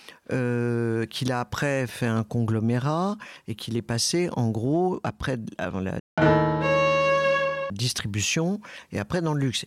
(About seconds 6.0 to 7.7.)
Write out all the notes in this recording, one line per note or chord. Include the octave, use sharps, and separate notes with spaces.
D#2 A2
C#5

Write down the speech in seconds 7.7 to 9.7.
distribution et après dans le luxe.